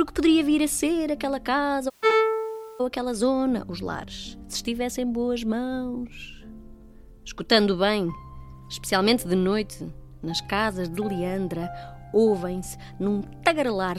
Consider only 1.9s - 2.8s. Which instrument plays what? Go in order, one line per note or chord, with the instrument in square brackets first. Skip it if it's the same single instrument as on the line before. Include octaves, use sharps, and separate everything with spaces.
[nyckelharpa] A4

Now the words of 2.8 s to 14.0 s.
ou aquela zona, os lares, se estivessem em boas mãos. Escutando bem, especialmente de noite, nas casas de Leandra, ouvem-se, num tagarelar